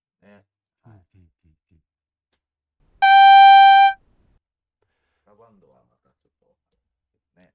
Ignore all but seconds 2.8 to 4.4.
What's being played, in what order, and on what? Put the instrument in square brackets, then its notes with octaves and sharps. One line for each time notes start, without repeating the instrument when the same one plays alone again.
[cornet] G5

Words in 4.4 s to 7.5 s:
カバンドはまたちょっと、ね。